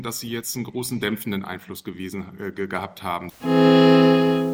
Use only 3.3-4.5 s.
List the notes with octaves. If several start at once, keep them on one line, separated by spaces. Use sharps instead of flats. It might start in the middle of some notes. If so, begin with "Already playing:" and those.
E3 C4 G#4